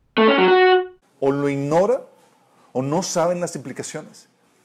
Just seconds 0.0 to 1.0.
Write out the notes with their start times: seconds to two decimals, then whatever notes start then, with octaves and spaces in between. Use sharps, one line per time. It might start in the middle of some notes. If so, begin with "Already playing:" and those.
0.18 A3
0.28 C#4
0.38 F#3
0.48 F#4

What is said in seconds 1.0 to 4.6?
O lo ignora o no saben las implicaciones.